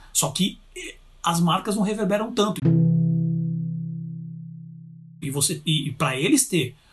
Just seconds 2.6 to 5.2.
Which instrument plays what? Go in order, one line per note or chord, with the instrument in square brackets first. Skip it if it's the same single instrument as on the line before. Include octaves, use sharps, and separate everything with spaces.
[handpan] C3 E3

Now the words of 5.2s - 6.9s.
E você e, e para eles ter.